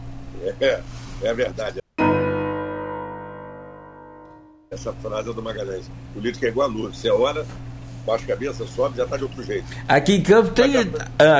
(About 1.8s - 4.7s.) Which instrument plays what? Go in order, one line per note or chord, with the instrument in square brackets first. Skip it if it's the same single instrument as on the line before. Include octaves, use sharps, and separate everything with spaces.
[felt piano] G1 B3 D#7 [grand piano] D#4